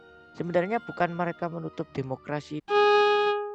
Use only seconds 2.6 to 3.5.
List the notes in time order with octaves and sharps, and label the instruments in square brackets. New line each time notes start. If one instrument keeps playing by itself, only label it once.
[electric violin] G#4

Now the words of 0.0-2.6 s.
Sebenarnya bukan mereka menutup demokrasi